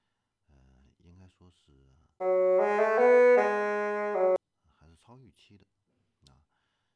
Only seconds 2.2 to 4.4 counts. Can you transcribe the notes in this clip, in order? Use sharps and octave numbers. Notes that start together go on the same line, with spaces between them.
F#3
G#3
A3
B3
G#3
F#3